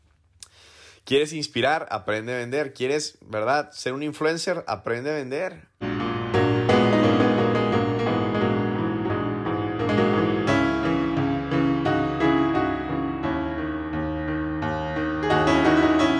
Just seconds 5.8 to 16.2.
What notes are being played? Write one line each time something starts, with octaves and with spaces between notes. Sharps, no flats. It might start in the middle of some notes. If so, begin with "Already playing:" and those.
Already playing: A#1 A#2 F#3 G#3
A#2
A#1 F#3 A#3
A#2 G#3 B3
D#4
A#1 A#3 C#4
G#3 B3
A#2 F#3 A#3
G#3
A#1 F#3 A#3
A#3
G#2 E3 G#3 B3
G#3
A#1 F#3 A#3
G#2 E3
F#3
A#1 G#3
G#2 E3
A#1 A#3
G#3
F#3 A#3
G#2 E3
C#2 C#4 E4
C#3 E3
C#2
C#3 E3
C#2 D#4 F#4
C#3 E3 E4 G#4
C#2 D#4 F#4
C#3 E3
D#2 C#4 E4
D#3
D#2
D#3
D#2
D#3
G#4
D#2 D#4 F#4
C#4 E4
D#3 D#4 F#4
E4
D#4 F#4
C#4 E4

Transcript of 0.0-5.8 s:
¿Quieres inspirar? Aprende a vender. ¿Quieres, verdad, ser un influencer? Aprende a vender.